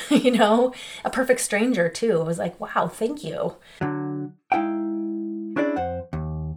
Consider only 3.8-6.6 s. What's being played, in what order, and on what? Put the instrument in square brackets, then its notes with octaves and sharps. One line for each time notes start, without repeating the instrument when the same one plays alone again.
[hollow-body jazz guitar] D3 F#3
G#3 D#4 E4 F5 G5
C#4 D4 E4 G#4 D5
F2 C5 F#5
D#2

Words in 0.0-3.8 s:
you know, a perfect stranger too. It was like, wow, thank you.